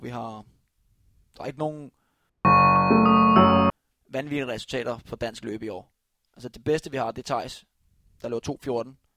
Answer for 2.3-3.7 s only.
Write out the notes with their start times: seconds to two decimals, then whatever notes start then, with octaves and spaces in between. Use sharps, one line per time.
2.45 F#1 C#6
2.76 C#6
2.90 A3
3.06 D#6
3.36 F#2 E6